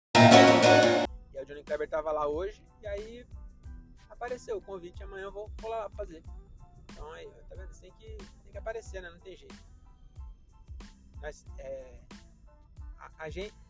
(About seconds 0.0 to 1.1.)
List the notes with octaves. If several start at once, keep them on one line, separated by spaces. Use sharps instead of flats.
A#2 D#3 E4 F4 E5 A#5
C#4 E4 F#4 A#4 C#5 D#5
F2
D4 D#4 F#4 B4 C#5
A#2